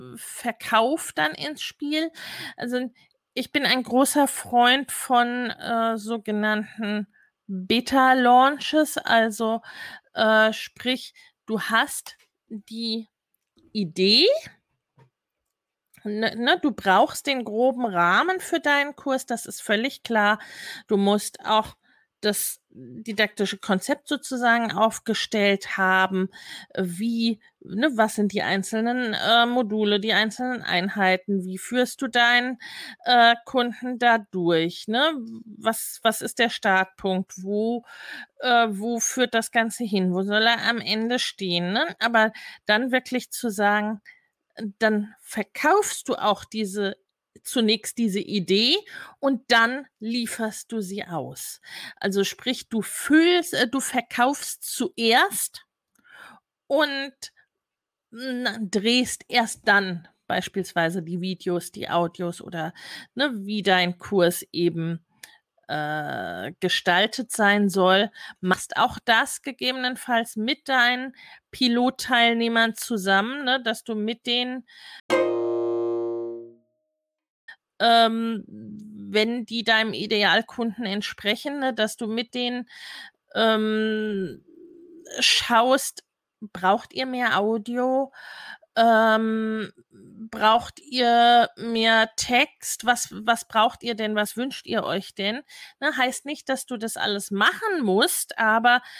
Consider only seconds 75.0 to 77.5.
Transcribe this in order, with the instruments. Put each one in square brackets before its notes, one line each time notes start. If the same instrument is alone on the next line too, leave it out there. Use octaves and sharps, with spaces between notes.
[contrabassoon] A#2 [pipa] D#4 C5 D#5